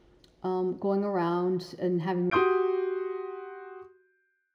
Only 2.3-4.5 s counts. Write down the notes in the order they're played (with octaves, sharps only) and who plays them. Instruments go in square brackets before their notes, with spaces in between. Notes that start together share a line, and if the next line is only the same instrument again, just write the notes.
[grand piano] F#4 G4 C6 D#6 G6 D7